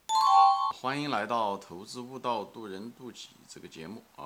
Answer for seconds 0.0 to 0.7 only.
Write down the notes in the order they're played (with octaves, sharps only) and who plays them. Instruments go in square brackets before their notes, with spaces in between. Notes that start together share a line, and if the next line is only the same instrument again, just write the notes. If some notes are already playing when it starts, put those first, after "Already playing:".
[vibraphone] A5
C6
C#6
G5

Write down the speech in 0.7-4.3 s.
欢迎来到《投资悟道，渡人渡己》这个节目啊！